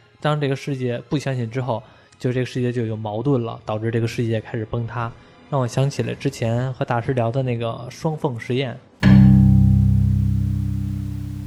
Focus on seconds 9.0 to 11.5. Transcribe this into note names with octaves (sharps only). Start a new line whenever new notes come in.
C2 G2